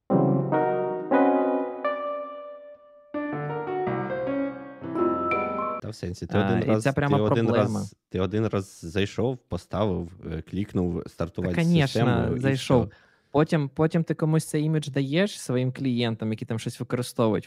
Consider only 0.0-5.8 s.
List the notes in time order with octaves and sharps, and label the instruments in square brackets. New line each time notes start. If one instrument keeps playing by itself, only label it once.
[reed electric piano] C#3 E3 F#3 G3 C4
D#4 F#4 A#4
C4 C#4 F#4 B4 D#5
D5
[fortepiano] D4
D3
A#4
F#4
C2
C5
C#4
[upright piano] C3 E3
[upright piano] F2 G3 C4 [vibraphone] A3 D#5 E6 [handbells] E4 F4
[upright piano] G3 G#3 B3 [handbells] D7
[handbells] C6 C#6